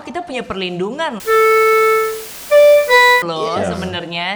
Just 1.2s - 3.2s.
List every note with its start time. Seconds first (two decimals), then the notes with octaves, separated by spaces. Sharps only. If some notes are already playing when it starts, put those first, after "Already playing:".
1.28 A4
2.52 D5
2.89 B4